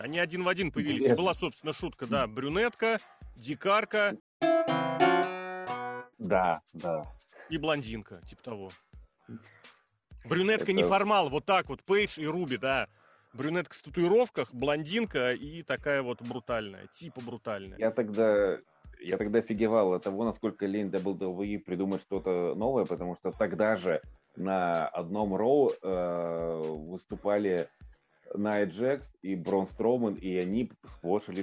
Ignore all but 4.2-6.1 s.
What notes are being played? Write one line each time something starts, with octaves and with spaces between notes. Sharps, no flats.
E4 F4
C#3 E3 C4
F3 G#3 C#4 D4 F4 F#4
F#3
B2 B3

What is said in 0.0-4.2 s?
Они один в один появились. Yes. Была, собственно, шутка, да, брюнетка, дикарка.